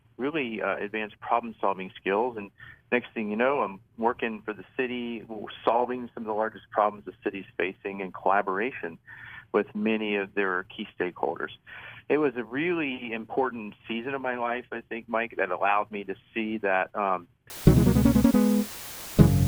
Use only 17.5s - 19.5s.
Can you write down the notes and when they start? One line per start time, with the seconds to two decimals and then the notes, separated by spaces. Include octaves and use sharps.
17.67 C#2 B2 D#3 F#3
17.76 E3 G#3
17.86 F#3 A#3
17.95 G#3 B3
18.05 A#3 C#4
18.15 G#3 B3
18.24 A#3 C#4
18.34 G#3 B3
19.19 G#1 F#2 C#3 E3 G#3